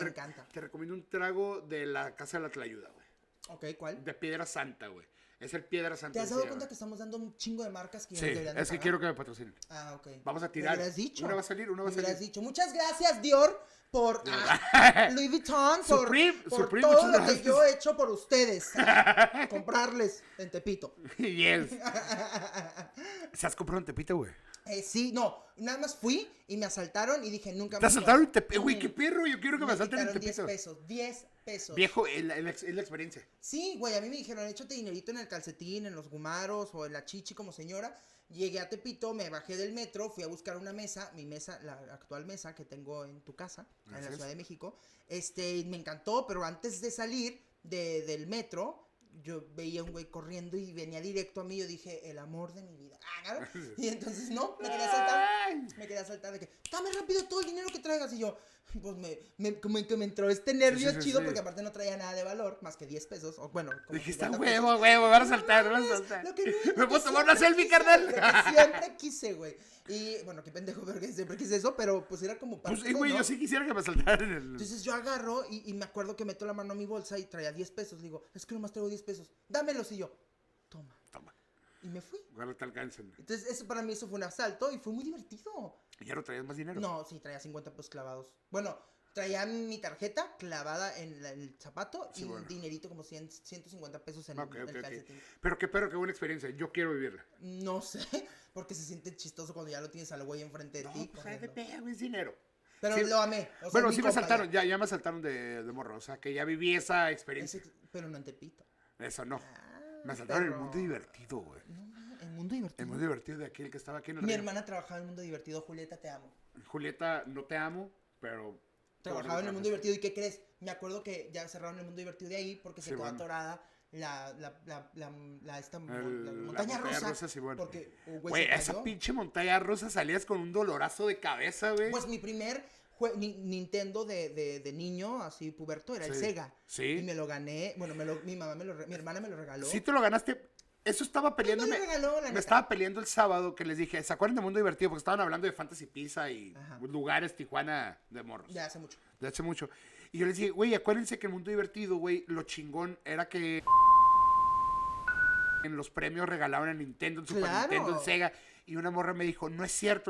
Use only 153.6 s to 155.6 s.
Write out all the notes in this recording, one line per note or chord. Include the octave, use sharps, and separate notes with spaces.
C6
F#6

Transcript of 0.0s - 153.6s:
me encanta. Te recomiendo un trago de la Casa de la Tlayuda, güey. Ok, ¿cuál? De Piedra Santa, güey. Es el Piedra Santa. ¿Te has dado cuenta que estamos dando un chingo de marcas que Sí, nos deberían de es que pagar? quiero que me patrocinen. Ah, ok. Vamos a tirar. Me hubieras dicho. Una va a salir, una va a Me salir. dicho. Muchas gracias, Dior, por ah, Louis Vuitton, por, Supreme, por Supreme, todo lo que yo he hecho por ustedes. comprarles en Tepito. yes. ¿Se has comprado un tepito, güey? Eh, sí, no, nada más fui y me asaltaron y dije nunca ¿Te más. asaltaron en Tepito? Güey, qué perro. Yo quiero que me, asalten en quitaron 10 Tepito. pesos, 10 pesos. Viejo, es la, es la experiencia. Sí, güey, a mí me dijeron, échate dinerito en el calcetín, en los gumaros o en la chichi como señora. Llegué a Tepito, me bajé del metro, fui a buscar una mesa, mi mesa, la actual mesa que tengo en tu casa, en la. Ciudad de México. Este, me encantó, pero antes de salir de- del metro, yo veía un güey corriendo y venía directo a mí, yo dije, el amor de mi vida. Ah. Y entonces, no, me quería saltar. Me quería saltar de que, dame rápido todo el dinero que traigas. Y yo, pues me, me, como que me entró este nervio Sí, sí, chido sí. porque aparte no traía nada de valor, más que 10 pesos. O bueno, como Dijiste, 50 huevo, huevo, van a saltar, van a saltar. Lo que- ¿Me puedo tomar una selfie, carnal? Lo que siempre quise, güey. Y bueno, qué pendejo, pero que siempre quise eso, pero pues era como Pues, parte sí, de, güey, ¿no? yo sí quisiera que me asaltaran en el... Entonces yo agarro y, y me acuerdo que meto la mano a mi bolsa y traía 10 pesos. Le digo, es que nomás traigo 10 pesos. Dámelos y yo, toma. Toma, Y me fui. ojalá te alcancen. Entonces eso para mí eso fue un asalto y fue muy divertido. ¿Y ya no traías más dinero? No, sí, traía 50 pesos clavados. Bueno, traía mi tarjeta clavada en la- el zapato Sí, y bueno. dinerito como 100, 150 pesos en el ok, ok. calcetín. Pero qué perro, qué buena experiencia. Yo quiero vivirla. No sé, porque se siente chistoso cuando ya lo tienes al güey enfrente de ti. pues, de pedo, es dinero. Pero Sí. lo amé. o sea, bueno, sí me compa, saltaron, ya, ya me saltaron de, de morro. O sea, que ya viví esa Es experiencia. ex- pero no en Tepito. Eso no. me saltaron en el mundo divertido, güey. No, el mundo divertido. El mundo divertido de aquel que estaba aquí en el Mi río. hermana trabajaba en el mundo divertido. Julieta, te amo. Julieta, no te amo, pero... Trabajaba en el mundo divertido. ¿Y qué crees? Me acuerdo que ya cerraron el mundo divertido de ahí porque se Sí, quedó bueno. atorada la, la, la, la, la- esta El- la la montaña rosa. sí, bueno. Porque, un güey, esa pinche montaña rusa salías con un dolorazo de cabeza, güey. Pues mi primer Nintendo de, de, de niño, así puberto, era el. Sega. Sí. Y me lo gané. Bueno, me lo, mi mamá me lo, mi hermana me lo regaló. Sí te lo ganaste. Eso estaba peleándome. lo regaló, la me estaba peleando el sábado que les dije, ¿se acuerdan de Mundo Divertido? Porque estaban hablando de Fantasy Pizza y Ajá. lugares Tijuana de morros. Ya hace mucho. De hace mucho. Y yo les dije, güey, acuérdense que el Mundo Divertido, güey, lo chingón era que